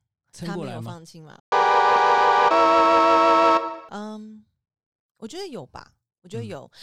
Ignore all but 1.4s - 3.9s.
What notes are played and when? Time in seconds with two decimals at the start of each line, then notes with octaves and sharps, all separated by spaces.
1.52 G4 G#4 A#4 B4 D5 F#5
2.51 E4 A#4 C#5 E5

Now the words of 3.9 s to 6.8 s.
嗯，我觉得有吧，我觉得嗯有。